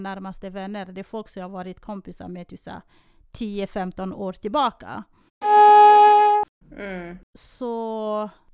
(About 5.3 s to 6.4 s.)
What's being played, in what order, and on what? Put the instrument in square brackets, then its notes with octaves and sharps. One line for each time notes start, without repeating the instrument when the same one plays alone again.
[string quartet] G#4